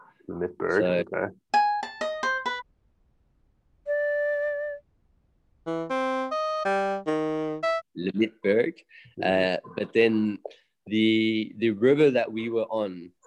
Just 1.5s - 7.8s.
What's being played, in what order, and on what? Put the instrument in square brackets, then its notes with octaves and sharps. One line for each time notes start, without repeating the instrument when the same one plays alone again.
[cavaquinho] G#5
A5
D#5
C5
B4
[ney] D5
[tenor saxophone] E3
C4
D#5
G3
D#3
E5